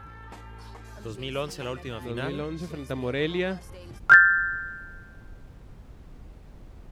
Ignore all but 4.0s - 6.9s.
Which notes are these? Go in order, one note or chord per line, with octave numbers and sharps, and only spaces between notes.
F6 G6 A6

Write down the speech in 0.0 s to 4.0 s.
2011 la última final. 2011 frente a Morelia.